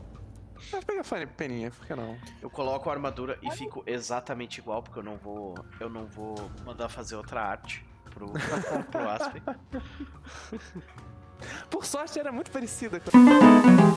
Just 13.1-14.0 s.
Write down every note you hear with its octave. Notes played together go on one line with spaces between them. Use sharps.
B3
D4 C5
G#3 B3 D#4 E4 G4 A4
F#3 B3
E3 G#3 G4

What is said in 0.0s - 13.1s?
Ah, pega a peninha, por que não? Eu coloco a armadura e fico exatamente igual, porque eu não vou. Eu não vou mandar fazer outra arte pro, pro Aspen. Por sorte era muito parecida com